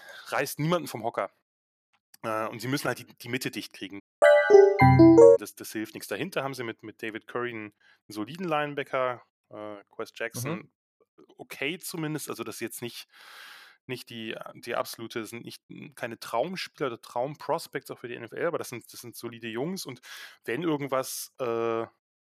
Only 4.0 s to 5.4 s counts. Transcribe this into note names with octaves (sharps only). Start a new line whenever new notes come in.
D5 E5 G#5 F#6 G6 B6
G4 G#4
F#2 C3 G5 B5 C7
E4
A#4 C#5